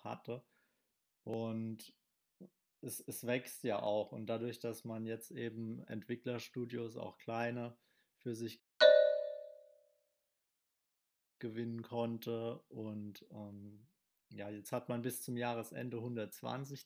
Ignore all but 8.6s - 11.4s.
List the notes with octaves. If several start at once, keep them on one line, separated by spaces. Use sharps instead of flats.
C5 D5 D#5 F#6